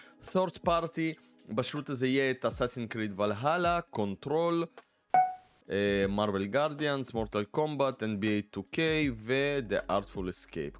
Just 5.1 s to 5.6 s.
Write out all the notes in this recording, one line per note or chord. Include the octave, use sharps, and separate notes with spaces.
F#5